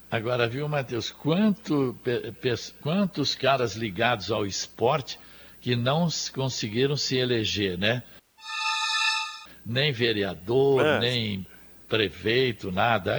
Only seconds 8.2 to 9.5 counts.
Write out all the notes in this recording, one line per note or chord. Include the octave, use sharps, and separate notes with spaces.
A5 D#6 E6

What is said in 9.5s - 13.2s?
Nem vereador, é. nem prefeito, nada.